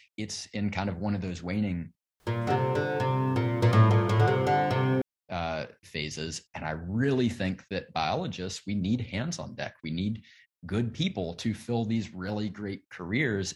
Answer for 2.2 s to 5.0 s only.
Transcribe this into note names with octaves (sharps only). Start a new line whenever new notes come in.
A#2
D3
C3
D3
C3
A#2
A#2
A2
A#2
A2
D3
C3
D3
C3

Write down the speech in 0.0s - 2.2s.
it's in kind of one of those waning